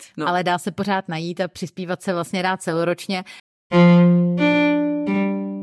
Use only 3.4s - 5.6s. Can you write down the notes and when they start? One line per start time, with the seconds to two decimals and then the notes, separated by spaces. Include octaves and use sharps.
3.72 F3
4.39 D4
5.07 G3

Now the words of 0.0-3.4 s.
No. Ale dá se pořád najít a přispívat se vlastně dá celoročně